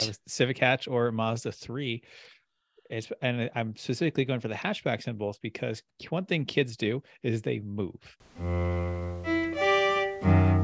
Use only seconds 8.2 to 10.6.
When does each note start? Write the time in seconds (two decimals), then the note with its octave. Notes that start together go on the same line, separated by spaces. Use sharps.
8.39 F2
9.25 E4
9.55 G4 D5
10.22 F#2 D#3